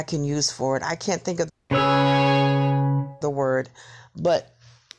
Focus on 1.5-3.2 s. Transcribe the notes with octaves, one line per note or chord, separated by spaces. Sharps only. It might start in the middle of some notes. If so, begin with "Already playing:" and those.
C#3 G#4 B4 C#5 E6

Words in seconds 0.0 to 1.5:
can use for it? I can't think of